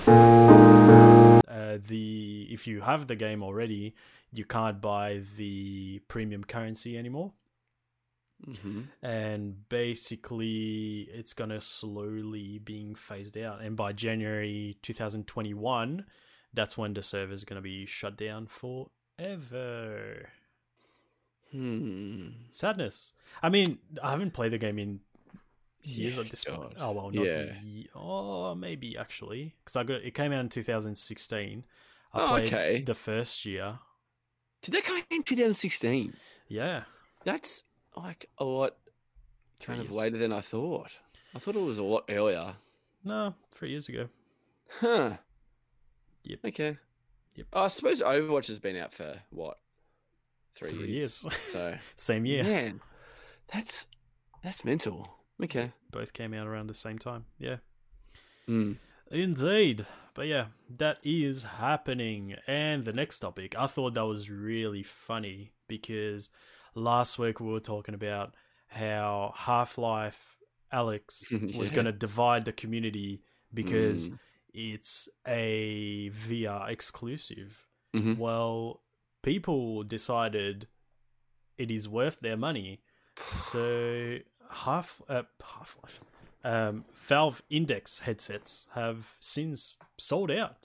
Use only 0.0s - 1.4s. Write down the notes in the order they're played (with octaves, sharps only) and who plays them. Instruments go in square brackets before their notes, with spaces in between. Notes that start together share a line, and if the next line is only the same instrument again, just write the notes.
[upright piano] A#2
G#3 D#4
A#2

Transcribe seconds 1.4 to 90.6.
Uh, the if you have the game already, you can't buy the premium currency anymore hmm and basically it's gonna slowly being phased out. And by january 2021 that's when the server is gonna be shut down forever. Hmm. sadness. I mean i haven't played the game in years Yeah, at this point. Oh well not Yeah. ye- oh maybe actually. Because i got it came out in 2016 i Oh, played okay. the first year. Did that come out in 2016? yeah. That's like a lot kind of later than I thought. I thought it was a lot earlier. no three years ago Huh. Yep. Okay. Yep. I suppose Overwatch has been out for what? Three, three years. years So same year man, that's that's mental. Okay. both came out around the same time. Yeah. Mm. Indeed. But yeah, that is happening. And the next topic, I thought that was really funny because last week we were talking about how Half Life Alyx was going to divide the community because Mm. it's a VR exclusive. Mhm. Well, people decided it is worth their money. So half uh, Half Life, um, Valve Index headsets have since sold out.